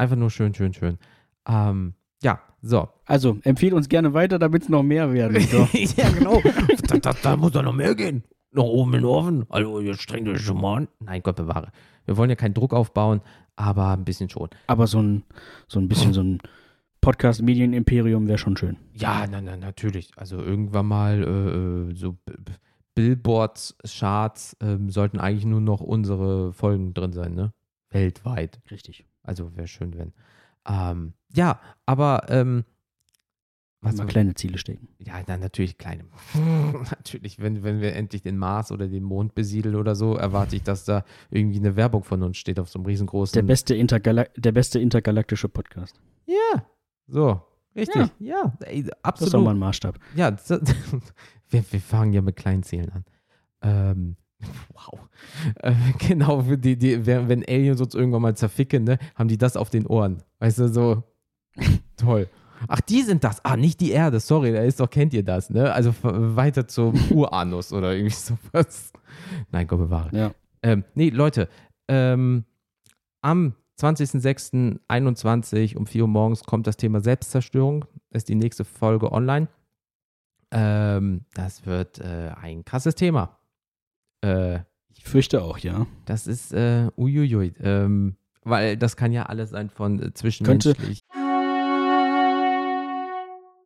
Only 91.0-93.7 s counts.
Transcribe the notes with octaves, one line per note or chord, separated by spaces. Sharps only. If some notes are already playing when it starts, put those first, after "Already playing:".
C#4 F#4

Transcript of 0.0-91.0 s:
Einfach nur schön, schön, schön. Ähm, ja, so. Also, empfehle uns gerne weiter, damit es noch mehr werden. So. ja, genau. da, da, da muss doch noch mehr gehen. Noch oben in den Ofen. Also, jetzt strengt euch schon mal an. Nein, Gott bewahre. Wir wollen ja keinen Druck aufbauen, aber ein bisschen schon. Aber so ein, so ein bisschen so ein Podcast-Medien-Imperium wäre schon schön. Ja, na, na, natürlich. Also irgendwann mal äh, äh, so Billboards, Charts ähm, sollten eigentlich nur noch unsere Folgen drin sein, ne? Weltweit. Richtig. Also wäre schön, wenn. Ähm, ja, aber ähm, was Mal kleine Ziele stecken. Ja, dann natürlich kleine. natürlich, wenn, wenn wir endlich den Mars oder den Mond besiedeln oder so, erwarte ich, dass da irgendwie eine Werbung von uns steht auf so einem riesengroßen. Der beste, Intergala der beste intergalaktische Podcast. Ja, so. Richtig. Ja, ey, Das ist doch absolut. mal ein Maßstab. Ja, das, wir, wir fangen ja mit kleinen Zielen an. Ähm, wow. Äh, genau, die, die, wenn wenn Aliens uns irgendwann mal zerficken, ne, haben die das auf den Ohren. Weißt du, so toll. Ach, die sind das. Ah, nicht die Erde, sorry, da ist doch, kennt ihr das, ne? Also weiter zum Uranus oder irgendwie sowas. Nein, Gott bewahre. Ja. Ähm, nee, Leute, ähm, am 20.06.21 um 4 Uhr morgens kommt das Thema Selbstzerstörung. Ist die nächste Folge online. Ähm, das wird äh, ein krasses Thema. Äh, Ich fürchte auch, ja. das ist äh, uiuiui. Ähm, weil das kann ja alles sein von äh, Könnte, zwischenmenschlich.